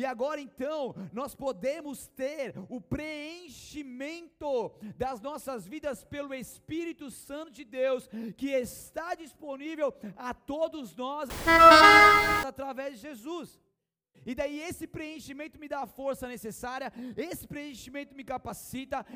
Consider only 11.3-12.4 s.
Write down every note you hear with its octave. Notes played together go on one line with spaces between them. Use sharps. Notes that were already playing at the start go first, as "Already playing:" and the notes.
E4
E5
D#4
G#4